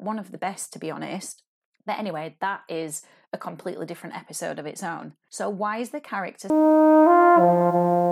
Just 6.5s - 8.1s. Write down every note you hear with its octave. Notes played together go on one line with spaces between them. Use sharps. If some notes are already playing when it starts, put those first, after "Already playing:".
Already playing: D#4
F4
F3
F3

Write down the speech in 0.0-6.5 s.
one of the best to be honest but anyway, that is a completely different episode of its own. So, why is the character